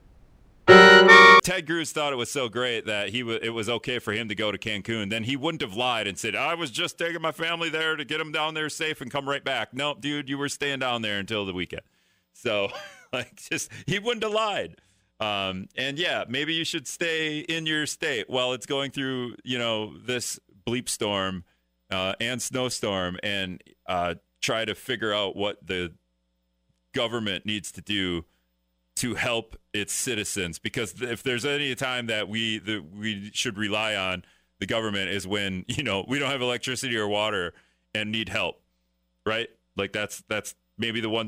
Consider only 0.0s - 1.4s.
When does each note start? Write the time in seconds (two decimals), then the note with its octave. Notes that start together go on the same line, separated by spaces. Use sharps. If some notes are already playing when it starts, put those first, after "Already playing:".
0.69 F#3 G3 A#4 E6 F#6
1.08 A#4 C#6 D6